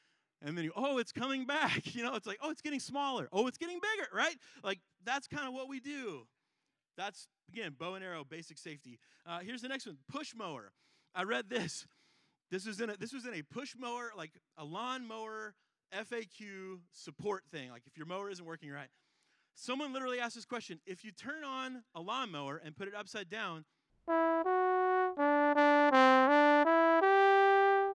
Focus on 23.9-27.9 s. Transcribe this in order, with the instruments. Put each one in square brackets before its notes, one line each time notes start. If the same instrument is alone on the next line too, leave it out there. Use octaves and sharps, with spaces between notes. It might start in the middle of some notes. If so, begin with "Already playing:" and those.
[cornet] E4
F#4
D4
D4
C4
D4
E4
G4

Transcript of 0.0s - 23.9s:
And then you, oh, it's coming back. You know, it's like, oh, it's getting smaller. Oh, it's getting bigger, right? Like, that's kind of what we do. That's, again, bow and arrow, basic safety. Uh, here's the next one push mower. I read this. This was in a, this was in a push mower, like a lawn mower FAQ support thing. Like if your mower isn't working right, someone literally asked this question: If you turn on a lawnmower and put it upside down,